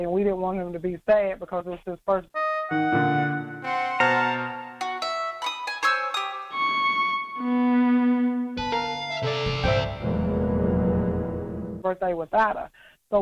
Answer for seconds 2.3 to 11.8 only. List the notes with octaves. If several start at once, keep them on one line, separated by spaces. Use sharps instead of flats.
D#5
D#3 F#5
A#2 D3
C4 F#5 C6
B2 C5 A5 A#5 F6
F#4
E5
B5 C#6 D#6
G#5
C5 C#5 G#5 E6
G4 D#6
C#6
B3
D3 B4 A5
A#4 F5
E5
C3 A4 D5
D#3
G2 A#2 C5 E5 G5
F1 E2 A#2 E3 F#3 G#3